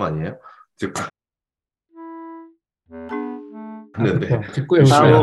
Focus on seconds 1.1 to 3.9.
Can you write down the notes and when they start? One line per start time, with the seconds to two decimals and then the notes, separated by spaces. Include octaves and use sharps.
1.91 E4
2.88 E2
3.09 B3 D4 G#4 A5
3.47 A3